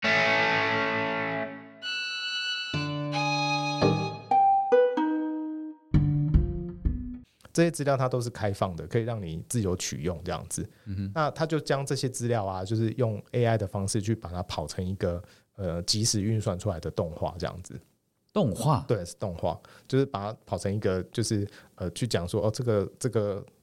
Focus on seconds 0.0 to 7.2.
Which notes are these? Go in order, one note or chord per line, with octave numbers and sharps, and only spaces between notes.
A3 C#4
E6 F#6
D3 D5
G#5 D#6
A1 D#3 G3
G5
B4
D#4
D3
F3
B3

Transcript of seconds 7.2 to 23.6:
这些资料它都是开放的，可以让你自由取用这样子。那它就将这些资料啊，就是用 AI 的方式去把它跑成一个 呃即时运算出来的动画这样子。动画。对，是动画，就是把它跑成一个，就是呃，去讲说哦，这个这个